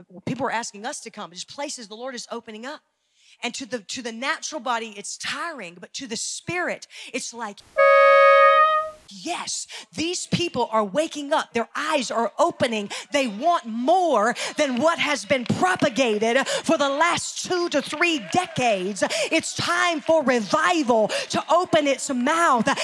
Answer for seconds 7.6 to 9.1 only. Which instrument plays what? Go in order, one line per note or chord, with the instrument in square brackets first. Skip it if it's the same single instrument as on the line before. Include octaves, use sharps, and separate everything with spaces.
[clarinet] C#5 [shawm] D#5